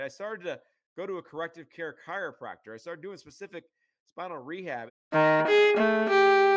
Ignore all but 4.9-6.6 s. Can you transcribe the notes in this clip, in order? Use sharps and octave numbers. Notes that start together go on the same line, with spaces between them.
D#3
G#4
A3
G4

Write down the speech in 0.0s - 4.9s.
I started to go to a corrective care chiropractor. I started doing specific spinal rehab.